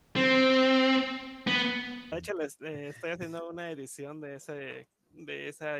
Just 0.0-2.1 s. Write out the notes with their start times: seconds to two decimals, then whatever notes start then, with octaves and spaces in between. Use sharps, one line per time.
0.16 C4
1.47 B3